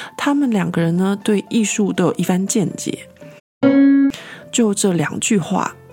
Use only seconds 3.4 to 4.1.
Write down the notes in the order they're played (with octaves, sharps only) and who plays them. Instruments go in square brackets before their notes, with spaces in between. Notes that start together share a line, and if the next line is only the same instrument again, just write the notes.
[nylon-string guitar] C#4